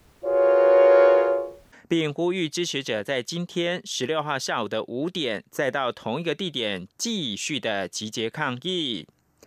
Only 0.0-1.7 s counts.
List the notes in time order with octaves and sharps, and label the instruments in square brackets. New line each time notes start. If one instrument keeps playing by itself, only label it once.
[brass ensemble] F4 F#4 G#4 A#4 B4 C#5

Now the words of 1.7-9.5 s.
并呼吁支持者在今天十六号下午的五点再到同一个地点继续的集结抗议。